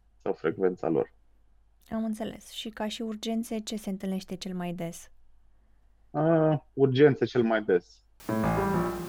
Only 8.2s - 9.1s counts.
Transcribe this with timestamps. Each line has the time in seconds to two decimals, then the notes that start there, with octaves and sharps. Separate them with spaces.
8.29 A2
8.43 A1
8.57 G3
8.73 A#1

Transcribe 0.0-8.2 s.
sau frecvența lor. Am înțeles. Și ca și urgențe, ce se întâlnește cel mai des? Uh, urgențe cel mai des.